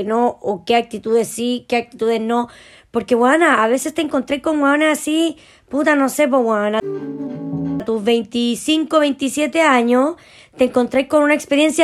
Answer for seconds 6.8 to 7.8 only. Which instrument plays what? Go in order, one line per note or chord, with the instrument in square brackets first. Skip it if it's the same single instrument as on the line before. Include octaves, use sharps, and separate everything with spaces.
[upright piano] D3 [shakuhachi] G4
[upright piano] A3 [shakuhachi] C#4
[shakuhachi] C#4 [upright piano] D4
[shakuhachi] B3
[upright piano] E3 [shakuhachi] C#4
[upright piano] E2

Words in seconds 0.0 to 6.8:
no, o qué actitudes sí, qué actitudes no. Porque, weona, a veces te encontré con weonas así, puta, no sé, pues, weona,